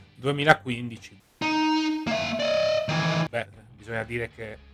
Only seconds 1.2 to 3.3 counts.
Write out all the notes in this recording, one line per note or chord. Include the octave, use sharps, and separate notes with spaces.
D#4
A#3 E5
D5 D#5
D#3 E3